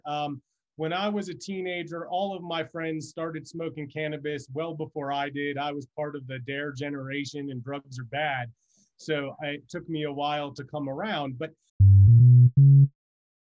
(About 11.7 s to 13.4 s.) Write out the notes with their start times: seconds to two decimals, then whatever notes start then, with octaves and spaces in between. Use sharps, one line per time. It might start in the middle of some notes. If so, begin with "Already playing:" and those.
11.80 G2
12.07 A#2
12.20 B2
12.57 C#3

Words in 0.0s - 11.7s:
Um, when I was a teenager, all of my friends started smoking cannabis well before I did. I was part of the dare generation and drugs are bad. So it took me a while to come around, but